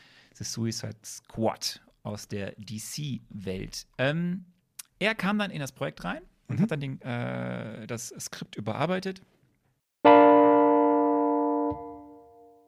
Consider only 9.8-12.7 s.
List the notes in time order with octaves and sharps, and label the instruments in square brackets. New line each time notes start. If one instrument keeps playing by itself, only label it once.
[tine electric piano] D4 A#4 D5 F5 A5 B5